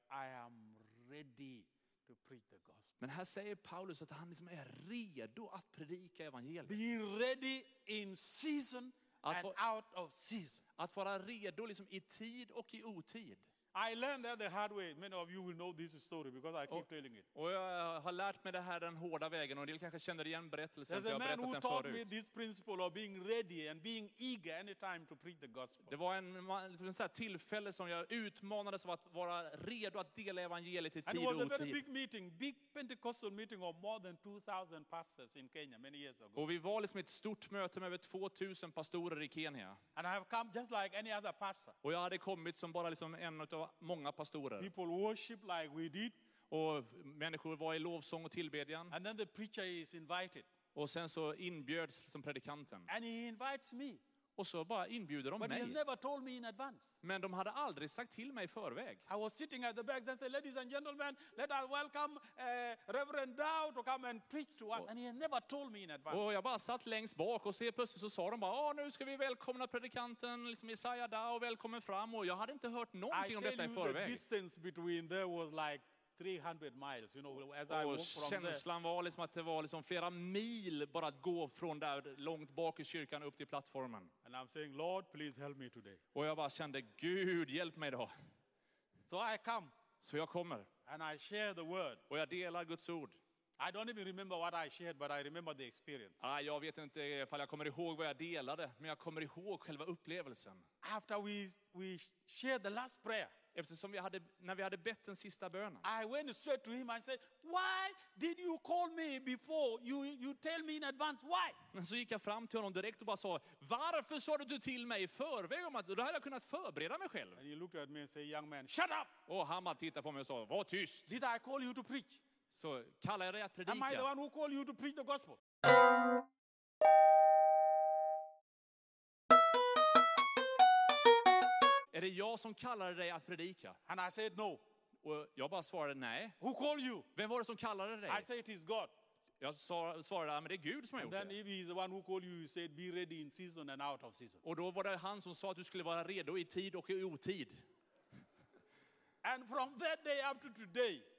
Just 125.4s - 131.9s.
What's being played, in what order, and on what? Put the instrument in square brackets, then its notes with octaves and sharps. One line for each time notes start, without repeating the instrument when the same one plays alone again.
[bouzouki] B3 C4 F5
[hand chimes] D#5 G5
[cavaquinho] E5
B4
D#5
E5
C#6
C5
F#5
D5
A#4
F#4
F#5
C#5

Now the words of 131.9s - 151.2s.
Är det jag som kallade dig att predika? And I said, No. Och jag bara svarade nej. Who called you? Vem var det som kallade I dig? said, It is God. Jag svarade, men det är Gud som har gjort then det. if he is the one who called you, he said, Be ready in season and out of season. Och då var det han som sa att du skulle vara redo i tid och i otid. And from that day up to today,